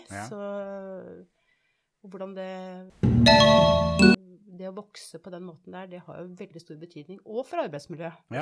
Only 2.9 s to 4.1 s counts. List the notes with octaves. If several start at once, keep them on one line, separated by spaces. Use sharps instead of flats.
D#1 A#1
D2 D5 E5 A5
C#6
E2
G3 A#3 F#4 F#6 E7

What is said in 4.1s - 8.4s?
det å vokse på den måten der, det har jo veldig stor betydning. Og for arbeidsmiljøet Ja.